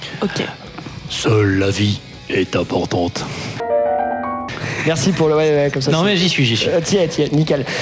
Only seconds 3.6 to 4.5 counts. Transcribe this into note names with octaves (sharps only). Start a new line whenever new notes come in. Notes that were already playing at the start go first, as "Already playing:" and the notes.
Already playing: A#4 E5 F5
D5
F#5
G5
G5
C#6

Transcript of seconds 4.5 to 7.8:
Merci pour le. Ouais, ouais, comme ça. Non mais j'y suis, j'y suis. Euh, Tiens, tiens, nickel.